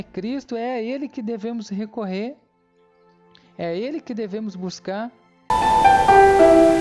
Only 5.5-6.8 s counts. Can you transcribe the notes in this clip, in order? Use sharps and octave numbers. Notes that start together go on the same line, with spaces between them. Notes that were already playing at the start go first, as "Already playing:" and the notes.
Already playing: A5 B5
A5
G5
G4
E4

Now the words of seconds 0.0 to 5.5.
Cristo, é a Ele que devemos recorrer, é a Ele que devemos buscar,